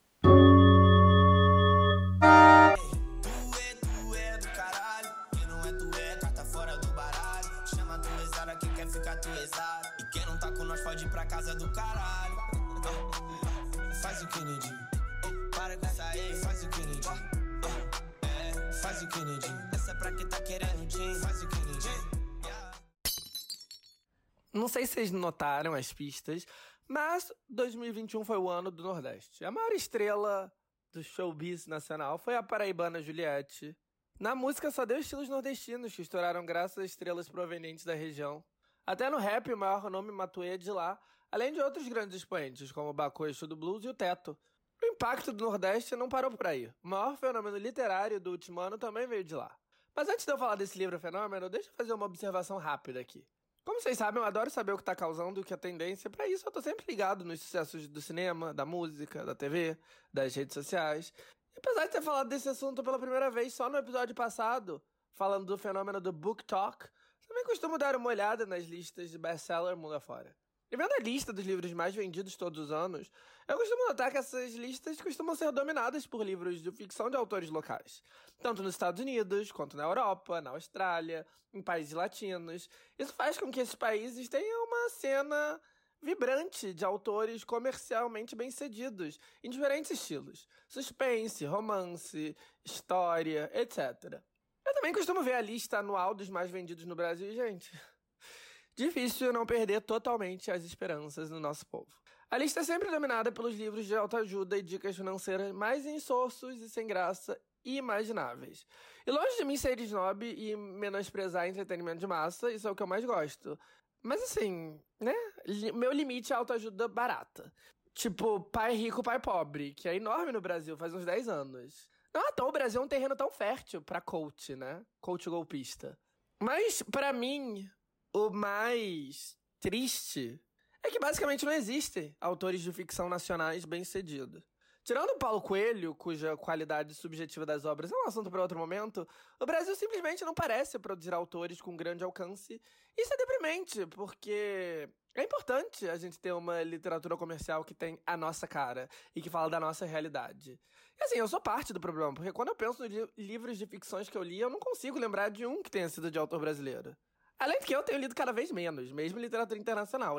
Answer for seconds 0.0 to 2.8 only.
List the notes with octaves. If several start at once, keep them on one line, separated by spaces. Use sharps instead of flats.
F#2 F#3 C#4 G#4 D5 C#6
D#4 G4 D5 F5 G5 A#5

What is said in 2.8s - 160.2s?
Tu é, tu é do caralho. Quem não é, tu é, carta fora do baralho. Chama tu exara, quem quer ficar tu exara. E quem não tá com nós pode ir pra casa do caralho. Faz o Kennedy. Faz o Kennedy. É, faz o Kennedy. Essa é pra quem tá querendo gin, faz o Kennedy. Não sei se vocês notaram as pistas, mas 2021 foi o ano do Nordeste. A maior estrela do showbiz nacional foi a paraibana Juliette. Na música só deu estilos nordestinos que estouraram graças a estrelas provenientes da região. Até no rap, o maior nome Matuê é de lá, além de outros grandes expoentes, como o Baco Exu do Blues e o Teto. O impacto do Nordeste não parou por aí. O maior fenômeno literário do último ano também veio de lá. Mas antes de eu falar desse livro fenômeno, deixa eu fazer uma observação rápida aqui. Como vocês sabem, eu adoro saber o que está causando, o que é tendência. Para isso, eu estou sempre ligado nos sucessos do cinema, da música, da TV, das redes sociais. E apesar de ter falado desse assunto pela primeira vez só no episódio passado, falando do fenômeno do Book Talk, também costumo dar uma olhada nas listas de best-seller mundo afora. E vendo a lista dos livros mais vendidos todos os anos, eu costumo notar que essas listas costumam ser dominadas por livros de ficção de autores locais, tanto nos Estados Unidos, quanto na Europa, na Austrália, em países latinos. Isso faz com que esses países tenham uma cena vibrante de autores comercialmente bem-sucedidos, em diferentes estilos: suspense, romance, história, etc. Eu também costumo ver a lista anual dos mais vendidos no Brasil gente. Difícil não perder totalmente as esperanças no nosso povo. A lista é sempre dominada pelos livros de autoajuda e dicas financeiras mais insossos e sem graça imagináveis. E longe de mim ser snob e menosprezar entretenimento de massa, isso é o que eu mais gosto. Mas assim, né? Meu limite é autoajuda barata. Tipo, pai rico, pai pobre, que é enorme no Brasil, faz uns 10 anos. Não toa o Brasil é um terreno tão fértil pra coach, né? Coach golpista. Mas, para mim, o mais triste é que basicamente não existem autores de ficção nacionais bem-sucedidos. Tirando o Paulo Coelho, cuja qualidade subjetiva das obras é um assunto para outro momento, o Brasil simplesmente não parece produzir autores com grande alcance. Isso é deprimente, porque é importante a gente ter uma literatura comercial que tem a nossa cara e que fala da nossa realidade. E assim, eu sou parte do problema, porque quando eu penso nos livros de ficções que eu li, eu não consigo lembrar de um que tenha sido de autor brasileiro. Além de que eu tenho lido cada vez menos, mesmo literatura internacional.